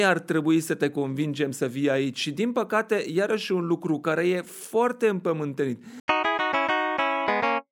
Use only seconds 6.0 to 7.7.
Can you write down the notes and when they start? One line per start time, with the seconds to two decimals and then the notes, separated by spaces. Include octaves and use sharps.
6.09 D#4 F#4
6.25 E4 G#4
6.39 D#4 F#4
6.54 C#4 E4
6.69 D#4 F#4
6.98 C#4 E4
7.28 G#3 B3
7.42 A#3 C#4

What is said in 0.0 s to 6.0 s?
ar trebui să te convingem să vii aici și din păcate iarăși un lucru care e foarte împământenit.